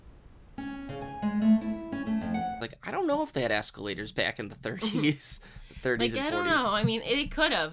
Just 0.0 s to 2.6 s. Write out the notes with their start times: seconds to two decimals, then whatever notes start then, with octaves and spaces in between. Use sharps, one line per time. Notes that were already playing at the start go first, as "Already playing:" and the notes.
0.58 C#4
0.89 C#3
1.01 G#5
1.22 G#3
1.42 A3
1.61 E4
1.92 C#4
2.07 A3
2.21 F2
2.34 F#5